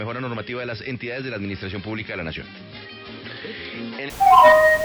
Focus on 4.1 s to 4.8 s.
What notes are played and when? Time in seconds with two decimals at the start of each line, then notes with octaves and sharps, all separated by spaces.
4.20 G5
4.26 F#5
4.31 C6
4.37 B5
4.42 D#5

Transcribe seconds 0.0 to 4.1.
mejora normativa de las entidades de la Administración Pública de la Nación. En